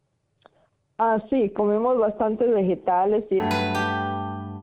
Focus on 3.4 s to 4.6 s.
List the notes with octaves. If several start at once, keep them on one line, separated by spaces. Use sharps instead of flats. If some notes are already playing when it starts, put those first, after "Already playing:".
Already playing: G2 F#3 A3 C#5
B4
G4